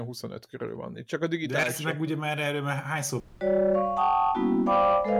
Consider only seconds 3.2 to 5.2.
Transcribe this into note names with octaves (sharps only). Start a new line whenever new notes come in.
G3 F#4 C#5 D5
F5 C#6
F#5 G5 A5 C#6 D#6
G3 A#3 B3 C#4 E4 F#4
C5 D5 F5 G5 B5 D6
G#3 A4 B4 C5 D#5 F5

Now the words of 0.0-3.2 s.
25 körül van. Itt csak a digitális... De ezt meg ugye már erről már hányszor